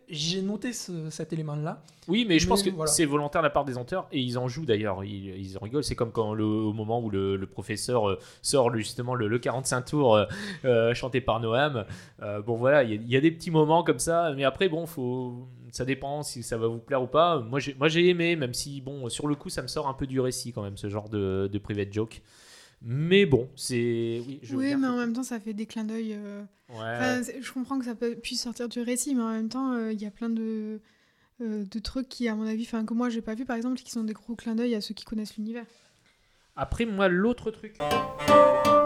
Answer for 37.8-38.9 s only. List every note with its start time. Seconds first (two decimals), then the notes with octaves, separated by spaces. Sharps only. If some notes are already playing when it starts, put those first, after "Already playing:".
Already playing: D3
37.91 C4
38.18 D3
38.27 C3 D4
38.53 C3
38.65 D4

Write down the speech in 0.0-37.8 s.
J'ai noté ce- cet élément-là. Oui, mais je pense que voilà. c'est volontaire de la part des auteurs et ils en jouent d'ailleurs. Ils, ils en rigolent. C'est comme quand le, au moment où le, le professeur euh, sort justement le, le 45 tours euh, euh, chanté par Noam. Euh, bon, voilà, il y, a- il y a des petits moments comme ça, mais après, bon, faut. Ça dépend si ça va vous plaire ou pas. Moi, j'ai, moi, j'ai aimé, même si, bon, sur le coup, ça me sort un peu du récit quand même, ce genre de, de private joke. Mais bon, c'est. Oui, je Oui, mais en même temps, ça fait des clins d'œil. euh, Ouais. Enfin, c'est- je comprends que ça peut, puisse sortir du récit, mais en même temps, euh, il y a plein de, euh, de trucs qui, à mon avis, enfin, que moi, j'ai pas vu, par exemple, qui sont des gros clins d'œil à ceux qui connaissent l'univers. Après, moi, l'autre truc.